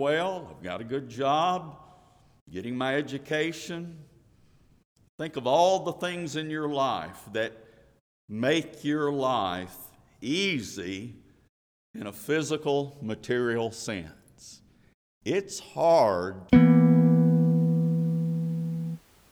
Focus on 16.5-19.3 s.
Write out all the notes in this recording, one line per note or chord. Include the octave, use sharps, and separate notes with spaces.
E3 A#3 B3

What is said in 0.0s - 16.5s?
well, I've got a good job, getting my education. Think of all the things in your life that make your life easy in a physical, material sense. It's hard